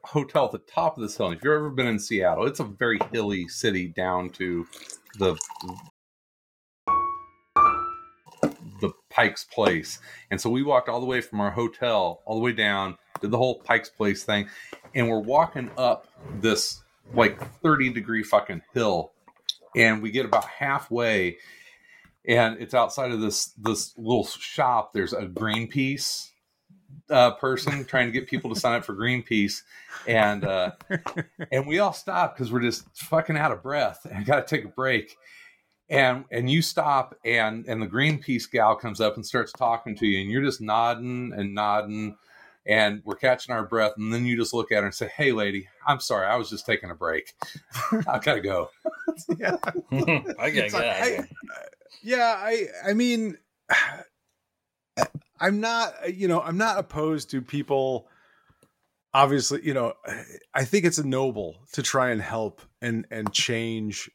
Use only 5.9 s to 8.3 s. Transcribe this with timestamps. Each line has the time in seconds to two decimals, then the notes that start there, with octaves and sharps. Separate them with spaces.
6.88 C#6
7.56 D6
7.66 E6